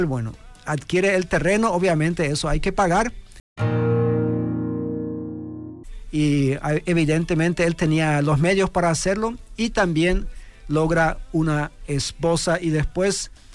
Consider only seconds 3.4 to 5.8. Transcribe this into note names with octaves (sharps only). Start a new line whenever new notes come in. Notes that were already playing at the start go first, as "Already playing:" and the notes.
F2 A#2 D#3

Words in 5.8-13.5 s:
y evidentemente él tenía los medios para hacerlo y también logra una esposa y después